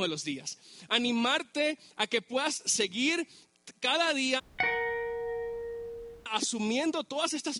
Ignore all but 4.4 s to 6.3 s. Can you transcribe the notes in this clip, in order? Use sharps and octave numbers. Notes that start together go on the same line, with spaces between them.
A#4 F#5